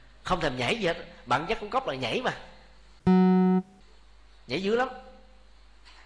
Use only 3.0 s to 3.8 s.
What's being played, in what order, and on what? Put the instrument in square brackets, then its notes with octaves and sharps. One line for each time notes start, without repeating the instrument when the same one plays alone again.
[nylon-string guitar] F#3